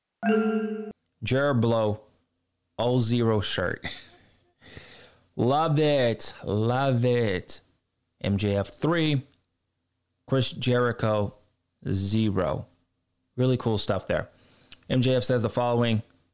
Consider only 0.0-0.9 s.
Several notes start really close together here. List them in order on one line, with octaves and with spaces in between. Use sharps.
G#3 A3 A4 G#4